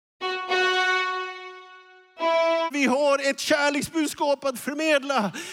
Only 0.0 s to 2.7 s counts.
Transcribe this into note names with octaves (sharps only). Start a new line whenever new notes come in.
F#4
F#4
E4